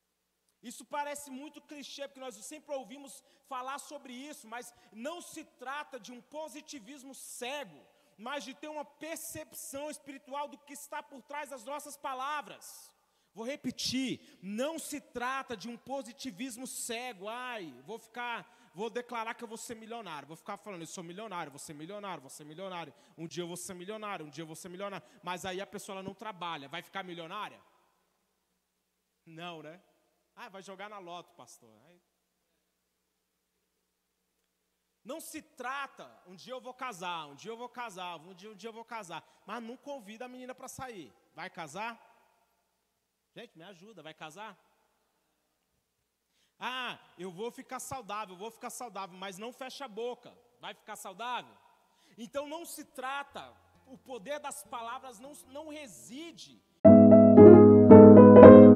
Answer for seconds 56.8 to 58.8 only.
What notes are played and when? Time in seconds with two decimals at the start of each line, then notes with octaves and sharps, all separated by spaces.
56.85 G#2 G#3 B3 E5
57.11 E5
57.37 G#2 G#3 B3 G#4
57.46 F4
57.53 G#4
57.90 G#2 G#3 B3 A4
58.17 B4
58.36 B4
58.42 G#2 G#3 B3 C5